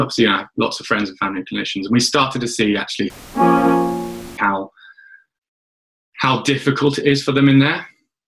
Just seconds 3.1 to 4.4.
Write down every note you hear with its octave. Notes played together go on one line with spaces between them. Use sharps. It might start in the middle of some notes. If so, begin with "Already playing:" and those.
F3 A#3 C#4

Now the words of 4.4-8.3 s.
how how difficult it is for them in there.